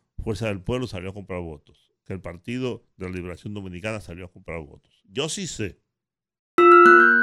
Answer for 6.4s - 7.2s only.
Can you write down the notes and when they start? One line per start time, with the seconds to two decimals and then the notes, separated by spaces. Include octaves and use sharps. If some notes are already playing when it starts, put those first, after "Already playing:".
6.58 F4 E6
6.72 F6
6.85 A#3 F#6
7.00 G6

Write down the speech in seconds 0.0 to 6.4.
Fuerza del Pueblo salió a comprar votos, que el Partido de la Liberación Dominicana salió a comprar votos. Yo sí sé,